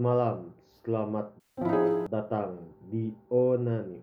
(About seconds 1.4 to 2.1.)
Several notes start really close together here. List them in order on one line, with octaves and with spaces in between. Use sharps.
C4 F3 E4 D#4 G#4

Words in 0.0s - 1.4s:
malam, selamat